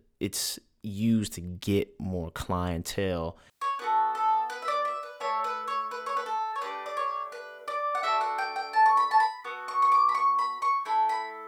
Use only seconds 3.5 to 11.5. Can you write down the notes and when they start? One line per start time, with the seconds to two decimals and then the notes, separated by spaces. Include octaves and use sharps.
3.61 C#5
3.79 B3 F#4 A4 B4
4.15 A4
4.50 B4
4.62 E5
4.68 D5
4.85 E5
5.03 B4
5.20 A3 E4 A4 C#5
5.44 B4
5.68 C#5
5.91 B4
6.06 C#5
6.17 B4
6.26 A4
6.56 C#5
6.61 A3 D4 G4 B4
6.86 D5
6.97 C#5
7.32 B4
7.68 D5
7.95 F#5
8.03 A3 D4 F#4 A4 E5
8.21 F#5
8.38 G5
8.56 G5
8.73 A5
8.86 C#6
8.97 B5
9.11 A5
9.20 B5
9.44 B3 F#4 A4
9.68 C#6
9.82 C#6
9.92 D6
10.09 B5
10.15 C#6
10.39 B5
10.62 C#6
10.85 A3 E4 A4 B5
11.09 B5